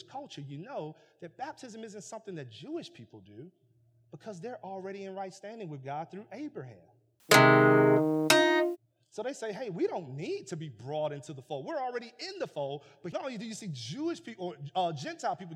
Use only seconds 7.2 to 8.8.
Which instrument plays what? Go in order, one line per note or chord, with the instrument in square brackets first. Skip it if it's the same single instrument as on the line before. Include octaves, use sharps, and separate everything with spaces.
[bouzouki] C3 G#3 [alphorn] D#3
[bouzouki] D#4 [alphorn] F4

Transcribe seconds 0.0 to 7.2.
culture, you know that baptism isn't something that Jewish people do because they're already in right standing with God through Abraham.